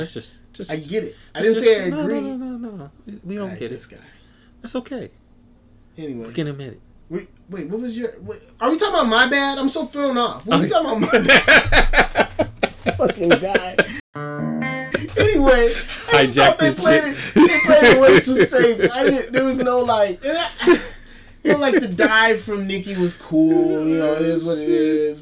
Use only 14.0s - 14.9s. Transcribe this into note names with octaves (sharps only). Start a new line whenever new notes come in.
D3
D#2
C4